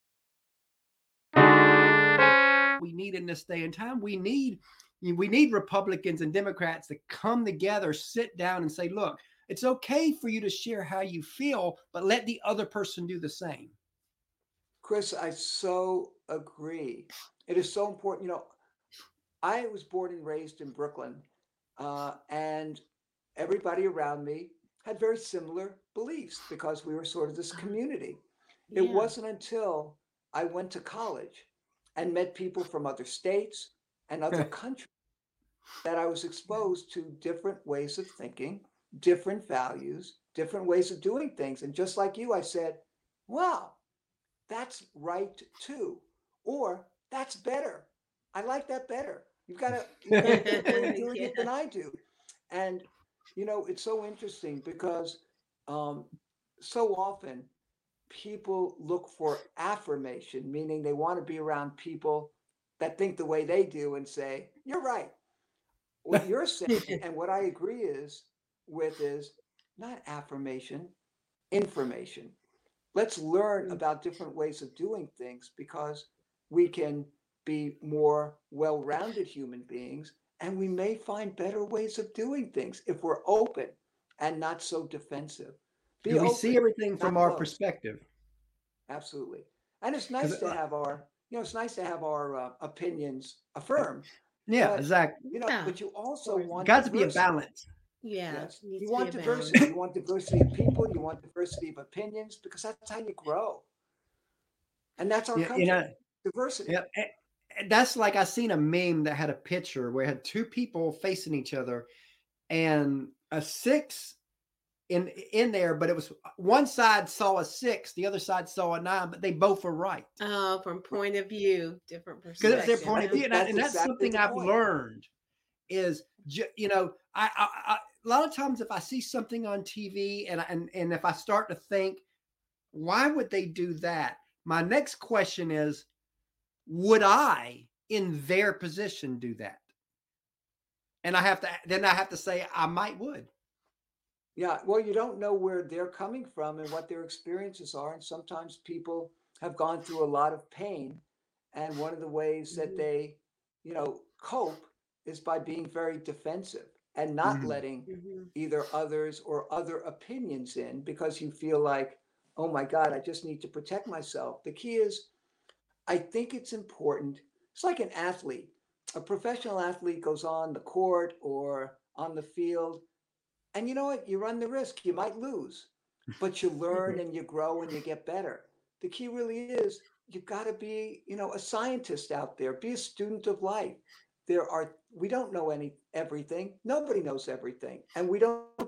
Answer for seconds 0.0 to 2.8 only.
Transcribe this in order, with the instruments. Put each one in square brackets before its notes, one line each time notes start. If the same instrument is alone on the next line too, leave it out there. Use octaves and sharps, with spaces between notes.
[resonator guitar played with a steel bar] D3 G#3 [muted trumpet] D4 [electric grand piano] D#4 F#4 D#5
[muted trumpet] C#4 [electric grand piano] C5 G#5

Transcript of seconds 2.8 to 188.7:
we need in this day and time. We need we need Republicans and Democrats to come together, sit down and say, look, it's okay for you to share how you feel, but let the other person do the same. Chris, I so agree. It is so important. You know, I was born and raised in Brooklyn, uh, and everybody around me had very similar beliefs because we were sort of this community. It Yeah. wasn't until I went to college and met people from other states and other countries that I was exposed to different ways of thinking, different values, different ways of doing things. And just like you, I said, wow, that's right too. Or that's better. I like that better. You've got to you've got a different way of doing it than I do. And you know, it's so interesting because um, so often people look for affirmation, meaning they want to be around people that think the way they do and say, You're right. What you're saying, and what I agree is with is not affirmation, information. Let's learn Mm. about different ways of doing things because we can be more well-rounded human beings and we may find better ways of doing things if we're open and not so defensive. Be we open. see everything from our closed. perspective. Absolutely. And it's nice to have our, you know, it's nice to have our uh, opinions affirmed, Yeah, But- exactly. you know, Yeah. but you also want Got to be a balance. Yeah. Yes. You want diversity. balance. You want diversity of people. You want diversity of opinions because that's how you grow. And that's our Yeah, country. you know, diversity. yeah, and- and that's like I seen a meme that had a picture where it had two people facing each other, and a six in in there, but it was one side saw a six, the other side saw a nine, but they both were right Oh, from point of view, different perspective. because perspective. it's their point of view, and, I- that's and that's exactly something I've point. learned is you know I, I, I a lot of times if I see something on TV and and and if I start to think why would they do that? My next question is would I in their position do that? And I have to then I have to say I might would. Yeah, well, you don't know where they're coming from and what their experiences are. And sometimes people have gone through a lot of pain. And one of the ways that Mhm. they, you know, cope is by being very defensive and not Mhm. letting Mhm. either others or other opinions in because you feel like, oh my God, I just need to protect myself. The key is, I think it's important. It's like an athlete. A professional athlete goes on the court or on the field, and you know what? You run the risk. You might lose, but you learn and you grow and you get better. The key really is you've got to be, you know, a scientist out there. Be a student of life. There are we don't know any everything. Nobody knows everything, and we don't